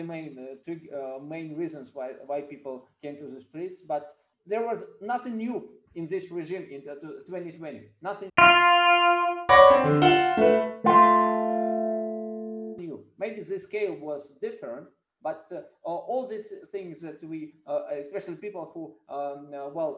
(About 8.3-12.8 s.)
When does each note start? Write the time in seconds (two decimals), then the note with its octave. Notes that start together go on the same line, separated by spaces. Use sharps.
8.38 F4
9.49 C#5 D5 F#5 B5 D6 A#6
9.70 C4
9.84 D3
10.02 F4 F#5 E7 G7
10.37 A3 B4
10.84 A3 F4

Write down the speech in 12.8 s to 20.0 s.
new. Maybe the scale was different, but uh, all these things that we, uh, especially people who, um, uh, well,